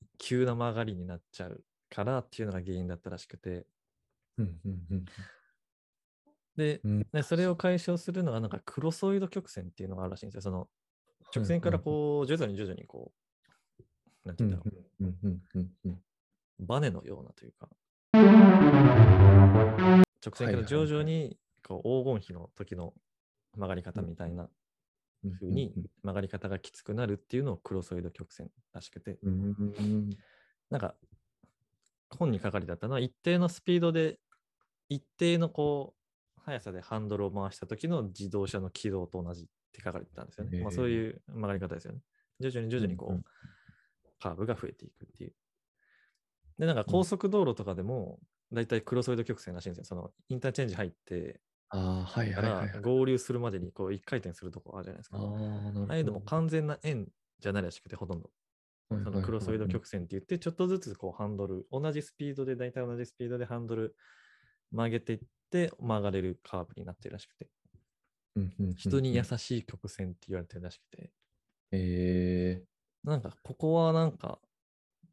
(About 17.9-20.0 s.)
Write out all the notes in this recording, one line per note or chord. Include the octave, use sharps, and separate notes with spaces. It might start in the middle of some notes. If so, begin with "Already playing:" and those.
A3
G3
A3
G3
F#3
D3
C#3
B2
A2
F#2
G2
A2
F#3